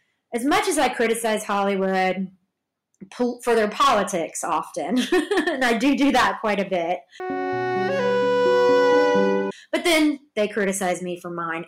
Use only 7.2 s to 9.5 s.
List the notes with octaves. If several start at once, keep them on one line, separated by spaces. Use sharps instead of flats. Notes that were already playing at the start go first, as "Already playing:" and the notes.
Already playing: F#4
C#4
B2
G3
C#5
G3 B4
C#4
F#4
C#4
D4
G3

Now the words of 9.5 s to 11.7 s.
But then they criticize me for mine.